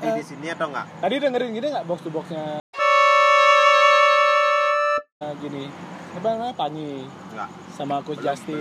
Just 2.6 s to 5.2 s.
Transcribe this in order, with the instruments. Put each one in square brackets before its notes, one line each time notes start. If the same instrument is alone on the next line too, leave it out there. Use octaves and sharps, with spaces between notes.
[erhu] C#5 [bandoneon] D5 E6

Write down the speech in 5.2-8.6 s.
gini? Apa namanya Panyi enggak sama Coach Belum, Justin